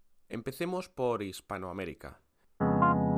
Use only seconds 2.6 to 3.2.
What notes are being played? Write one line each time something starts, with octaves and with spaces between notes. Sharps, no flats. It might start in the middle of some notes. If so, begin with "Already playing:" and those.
Already playing: F2 C#3 G#3 B3
F4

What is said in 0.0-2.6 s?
Empecemos por Hispanoamérica.